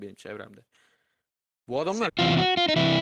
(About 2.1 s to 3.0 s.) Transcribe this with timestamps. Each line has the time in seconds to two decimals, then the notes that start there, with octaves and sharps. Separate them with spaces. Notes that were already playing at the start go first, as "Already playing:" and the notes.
2.19 E2 C3 E3 F4
2.37 F#4
2.57 F4
2.69 D#4
2.76 C3 E3 E4